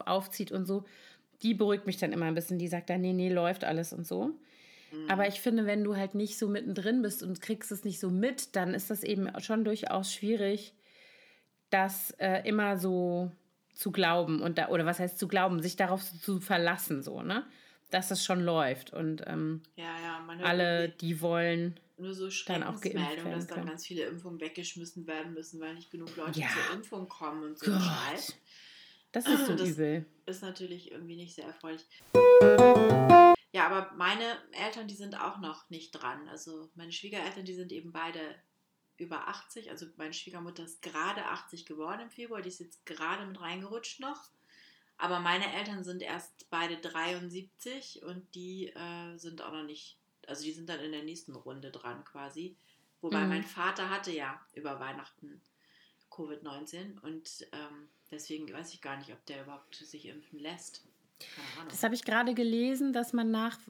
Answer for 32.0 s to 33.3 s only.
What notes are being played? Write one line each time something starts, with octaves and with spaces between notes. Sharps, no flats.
B4
G#3
B3
A3
C3
F4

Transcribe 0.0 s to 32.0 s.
aufzieht und so. Die beruhigt mich dann immer ein bisschen. Die sagt dann, nee, nee, läuft alles und so. Mhm. Aber ich finde, wenn du halt nicht so mittendrin bist und kriegst es nicht so mit, dann ist das eben schon durchaus schwierig, das äh, immer so zu glauben und da, oder was heißt zu glauben, sich darauf zu verlassen, so, ne? Dass es schon läuft und ähm, ja, ja, alle, die wollen, nur so dann auch geimpft werden dass dann ganz viele Impfungen weggeschmissen werden müssen, weil nicht genug Leute ja. zur Impfung kommen und so Scheiß. Das ist so das übel. Ist natürlich irgendwie nicht sehr erfreulich.